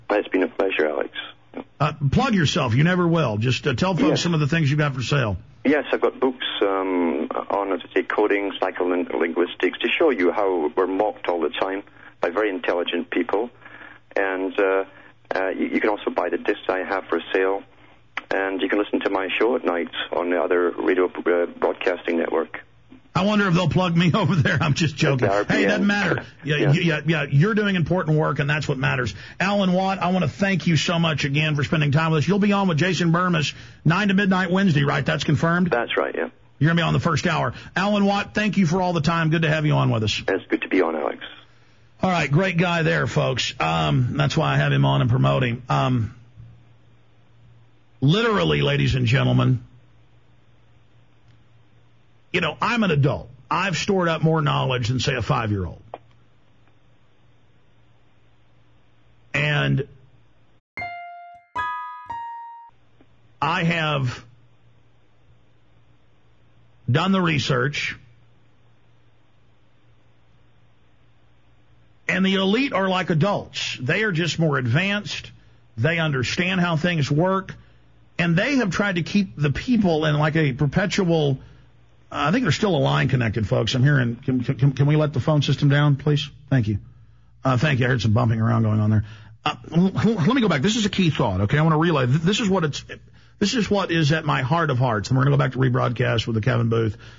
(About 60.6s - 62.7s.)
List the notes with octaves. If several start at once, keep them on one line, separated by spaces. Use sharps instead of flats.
F5 C7
B5 D#6 G#6
A#5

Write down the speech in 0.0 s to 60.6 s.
It's been a pleasure, Alex. Uh, plug yourself. You never will. Just uh, tell folks Yes. some of the things you've got for sale. Yes, I've got books um, on, as I say, coding, psycholinguistics, to show you how we're mocked all the time by very intelligent people. And uh, uh, you, you can also buy the discs I have for sale. And you can listen to my show at night on the other radio uh, broadcasting network. I wonder if they'll plug me over there. I'm just joking. Hey, it doesn't matter. Yeah, Yeah. yeah, yeah. You're doing important work, and that's what matters. Alan Watt, I want to thank you so much again for spending time with us. You'll be on with Jason Bermas nine to midnight Wednesday, right? That's confirmed. That's right, yeah. You're gonna be on the first hour. Alan Watt, thank you for all the time. Good to have you on with us. It's good to be on, Alex. All right, great guy there, folks. Um, that's why I have him on and promote him. Um, literally, ladies and gentlemen, you know, I'm an adult. I've stored up more knowledge than, say, a five year old. And